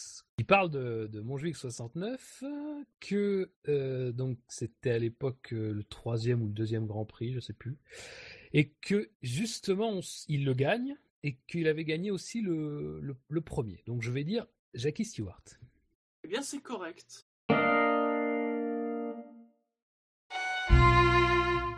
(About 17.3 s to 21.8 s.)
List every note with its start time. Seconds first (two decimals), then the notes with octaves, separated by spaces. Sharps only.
17.50 A#3 D4 D#5 F5
20.32 F#5
20.70 B1 B2 F4